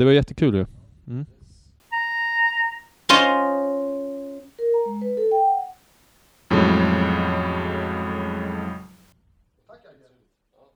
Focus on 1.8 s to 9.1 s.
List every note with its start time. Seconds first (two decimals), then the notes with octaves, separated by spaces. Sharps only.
1.93 A#5
3.09 C#4 F4 C5 D#5
4.59 A#4
4.74 A#5
4.85 G#3
5.02 B4
5.17 A4
5.31 G5
5.45 F#5
6.50 F2 A2 C#3 F#3 G#3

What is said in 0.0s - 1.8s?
var jättekul ju. Mm.